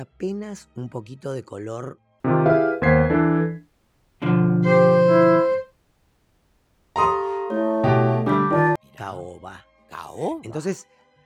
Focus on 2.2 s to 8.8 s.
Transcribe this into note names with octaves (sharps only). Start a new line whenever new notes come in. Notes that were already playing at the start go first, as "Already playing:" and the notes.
C3 D#3 F4 G4
E4 G4 G#4 B4 E5 F5
D#2 B3 C5 G#6 B6 C7
E3 D4 A4
B2 D3 F3
G4 C5
E4
G4 A4 F5 A#5 C6 D#6
A3 E4 C#5
B2 G4
D3 G3 D6 G6 B6
D#3 F4 D5 A5